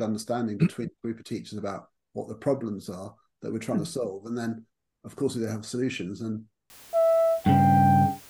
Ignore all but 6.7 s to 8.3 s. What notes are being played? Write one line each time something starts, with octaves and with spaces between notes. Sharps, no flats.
E5
G2 C#3 G5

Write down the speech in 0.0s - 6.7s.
understanding between a group of teachers about what the problems are that we're trying to solve, and then of course they have solutions. And